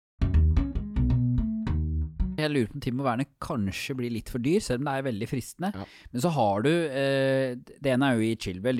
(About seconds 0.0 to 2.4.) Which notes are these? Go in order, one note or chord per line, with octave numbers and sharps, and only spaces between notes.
F#2
D#2
C#4
G#3
B1
B2
A3
D#2
F#3